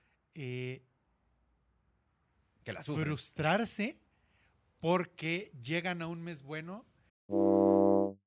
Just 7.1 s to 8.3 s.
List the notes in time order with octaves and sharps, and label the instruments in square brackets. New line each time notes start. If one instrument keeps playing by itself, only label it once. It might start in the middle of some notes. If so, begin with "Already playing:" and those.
[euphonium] G2 [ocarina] E4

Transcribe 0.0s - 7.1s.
eh, que la frustrarse porque llegan a un mes bueno